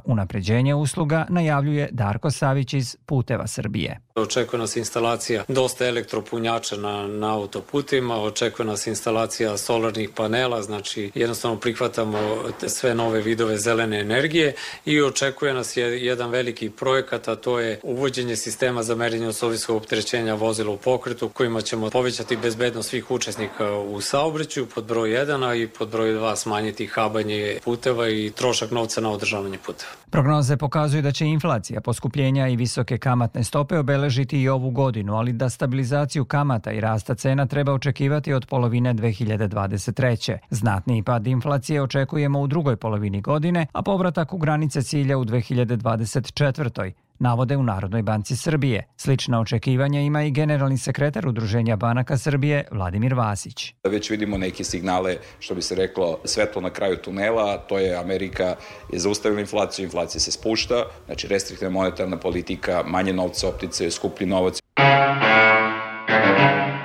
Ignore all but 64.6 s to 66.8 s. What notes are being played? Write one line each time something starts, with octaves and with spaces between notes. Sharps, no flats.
C#3
A2
A2
G2
C#3